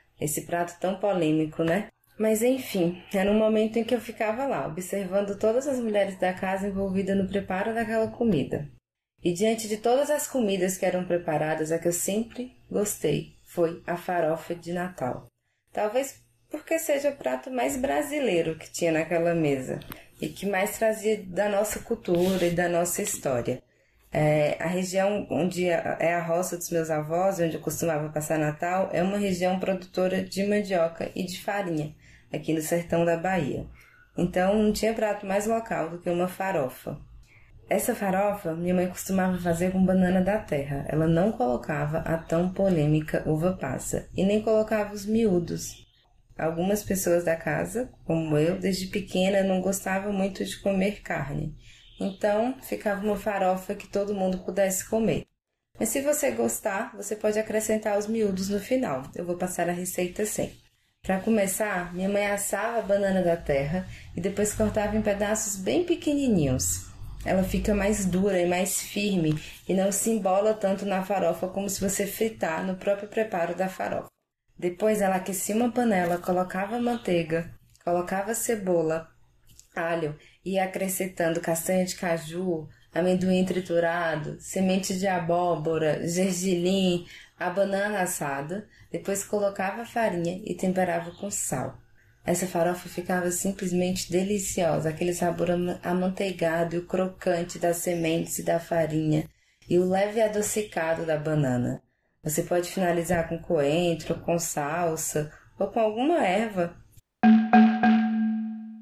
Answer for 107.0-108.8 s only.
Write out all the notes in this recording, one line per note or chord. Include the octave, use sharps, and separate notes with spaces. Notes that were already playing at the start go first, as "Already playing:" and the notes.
A3
A3
A3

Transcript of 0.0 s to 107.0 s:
Esse prato tão polêmico, né? Mas enfim, era um momento em que eu ficava lá, observando todas as mulheres da casa envolvidas no preparo daquela comida. E diante de todas as comidas que eram preparadas, a que eu sempre gostei foi a farofa de Natal. Talvez porque seja o prato mais brasileiro que tinha naquela mesa e que mais trazia da nossa cultura e da nossa história. É, a região onde é, a roça dos meus avós, onde eu costumava passar Natal, é uma região produtora de mandioca e de farinha aqui no sertão da Bahia. Então não tinha prato mais local do que uma farofa. Essa farofa minha mãe costumava fazer com banana da terra. Ela não colocava a tão polêmica uva passa e nem colocava os miúdos. Algumas pessoas da casa, como eu, desde pequena não gostavam muito de comer carne. Então ficava uma farofa que todo mundo pudesse comer. Mas se você gostar, você pode acrescentar os miúdos no final. Eu vou passar a receita sem. Para começar, minha mãe assava a banana da terra e depois cortava em pedaços bem pequenininhos. Ela fica mais dura e mais firme e não se embola tanto na farofa como se você fritar no próprio preparo da farofa. Depois ela aquecia uma panela, colocava manteiga, colocava cebola, alho e acrescentando castanha de caju, amendoim triturado, semente de abóbora, gergelim, a banana assada, depois colocava a farinha e temperava com sal. Essa farofa ficava simplesmente deliciosa, aquele sabor amanteigado e o crocante das sementes e da farinha e o leve adocicado da banana. Você pode finalizar com coentro, com salsa ou com alguma erva